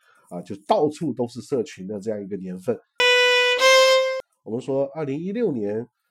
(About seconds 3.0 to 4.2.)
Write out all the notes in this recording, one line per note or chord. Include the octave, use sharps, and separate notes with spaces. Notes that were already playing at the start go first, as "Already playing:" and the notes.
Already playing: B4
C5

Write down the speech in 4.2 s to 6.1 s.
我们说二零一六年，